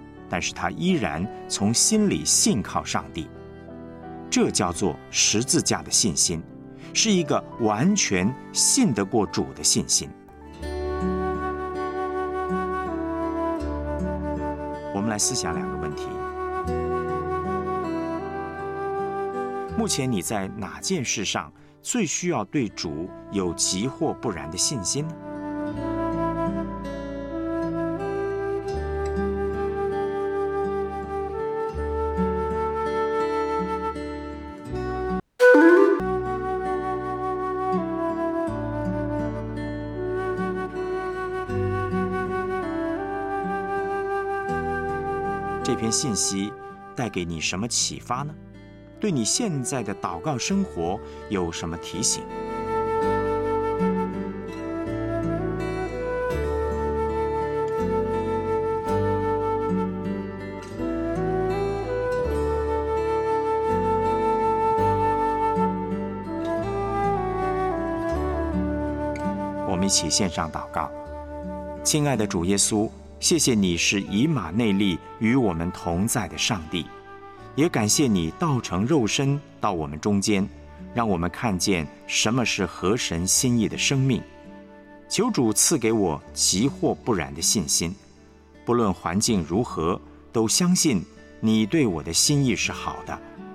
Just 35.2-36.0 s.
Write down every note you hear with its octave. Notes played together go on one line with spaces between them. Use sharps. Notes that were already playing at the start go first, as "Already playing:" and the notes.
B4
D4
E4
F4
G4